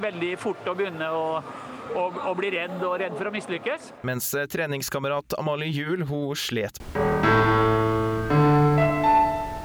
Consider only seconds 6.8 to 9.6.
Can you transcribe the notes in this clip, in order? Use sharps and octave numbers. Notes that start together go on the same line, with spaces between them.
D#1
A2
D3
E5
A5